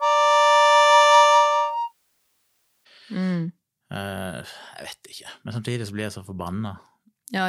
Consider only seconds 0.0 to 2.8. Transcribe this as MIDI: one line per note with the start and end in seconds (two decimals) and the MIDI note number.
0.01 1.70 74
0.01 1.85 82